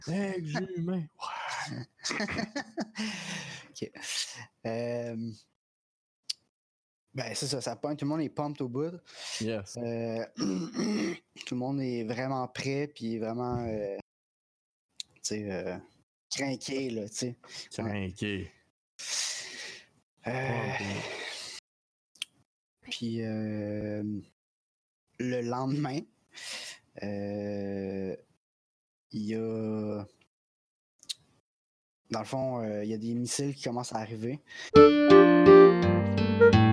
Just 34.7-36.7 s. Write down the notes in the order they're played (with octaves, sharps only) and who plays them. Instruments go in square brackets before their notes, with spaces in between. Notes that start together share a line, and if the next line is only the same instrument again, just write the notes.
[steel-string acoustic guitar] D4 [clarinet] A4
[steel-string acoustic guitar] F3 [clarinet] G4
[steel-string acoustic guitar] A#3 [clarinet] G4
[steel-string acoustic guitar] G2
A3
[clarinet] A#4
[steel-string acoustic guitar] A2